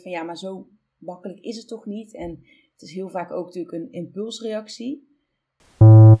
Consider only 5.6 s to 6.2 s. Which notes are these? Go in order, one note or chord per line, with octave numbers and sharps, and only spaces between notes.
A2